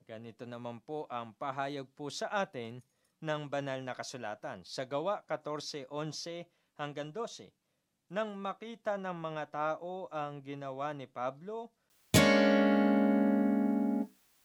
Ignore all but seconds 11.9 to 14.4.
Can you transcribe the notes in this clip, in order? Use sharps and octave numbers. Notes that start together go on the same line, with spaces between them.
G#3 A#3 C#4 D4 C#5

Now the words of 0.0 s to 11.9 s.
Ganito naman po ang pahayag po sa atin ng banal na kasulatan sa gawa 14.11 hanggang 12. Nang makita ng mga tao ang ginawa ni Pablo,